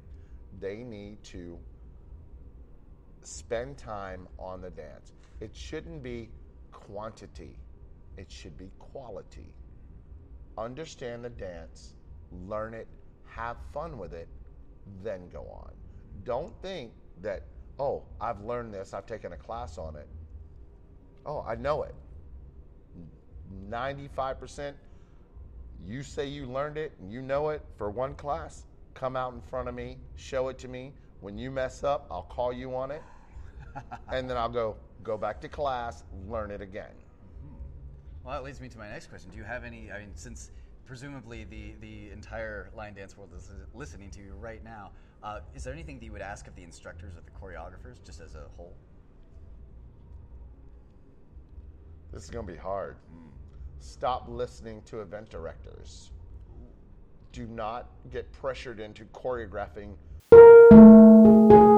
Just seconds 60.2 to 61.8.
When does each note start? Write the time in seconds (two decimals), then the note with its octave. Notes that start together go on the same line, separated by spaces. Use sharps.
60.32 A#4
60.71 A3
61.25 G#4
61.50 G#4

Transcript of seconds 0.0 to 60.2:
They need to spend time on the dance. It shouldn't be quantity, it should be quality. Understand the dance, learn it, have fun with it, then go on. Don't think that, oh, I've learned this, I've taken a class on it. Oh, I know it. 95%, you say you learned it and you know it for one class, come out in front of me, show it to me. When you mess up, I'll call you on it. and then I'll go, go back to class, learn it again. Well, that leads me to my next question. Do you have any? I mean, since presumably the the entire line dance world is listening to you right now, uh, is there anything that you would ask of the instructors or the choreographers, just as a whole? This is going to be hard. Stop listening to event directors. Do not get pressured into choreographing